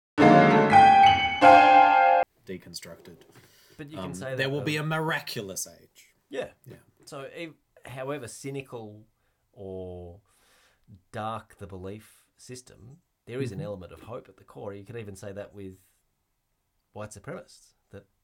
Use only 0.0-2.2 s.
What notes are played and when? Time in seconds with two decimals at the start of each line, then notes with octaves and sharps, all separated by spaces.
0.18 D3 D#3 F#3 G#3 A#3
0.50 A3
0.70 G5 G#5 B6
1.03 C#7 F#7
1.41 D4 C5 F5 G5 G#5